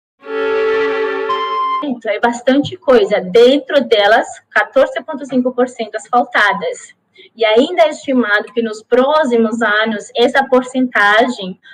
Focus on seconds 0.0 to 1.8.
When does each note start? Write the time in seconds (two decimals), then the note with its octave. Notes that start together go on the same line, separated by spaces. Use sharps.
0.25 C#4 G4 A4
1.29 C6